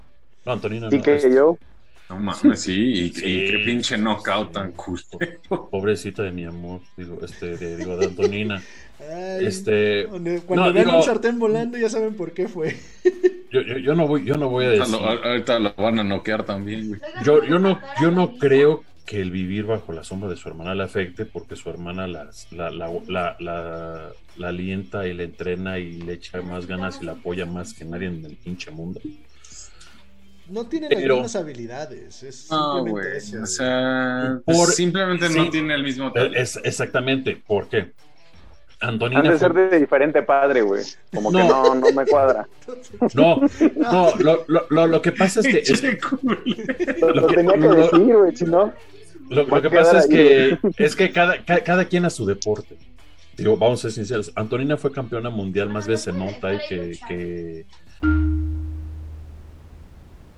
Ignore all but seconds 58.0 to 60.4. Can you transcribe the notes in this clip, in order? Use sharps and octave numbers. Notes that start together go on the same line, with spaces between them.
D#2 D#4 F6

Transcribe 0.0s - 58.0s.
No, Antonina sí no, que este, yo. No mames, sí, y, Sí. y qué pinche knockout tan cool. Pobrecita de mi amor, digo, este, de, digo, de Antonina. Ay, Este, cuando no, vean digo- un sartén volando ya saben por qué fue. yo, yo, yo no voy, yo no voy a Ahorita decir. lo, ahorita lo van a noquear también, güey. Yo, yo no, yo no creo que el vivir bajo la sombra de su hermana le afecte, porque su hermana la, la, la, la, la alienta y la entrena y le echa más ganas y la apoya más que nadie en el pinche mundo. No tienen Pero- las mismas habilidades. Es No, simplemente güey. eso. O sea, Por- simplemente sí. no tiene el mismo Eh, talento. Es, exactamente, ¿por qué? Han Antonina de ser de diferente padre, güey. Como que No. no, no me cuadra. No, no, lo, lo, lo, lo que pasa es que, es-. Lo, Lo que- tenía que lo- decir, güey, si no. lo, que pasa es que, es que cada, ca- cada, quien a su deporte. Digo, vamos a ser sinceros. Antonina fue campeona mundial más veces en Thai que, que,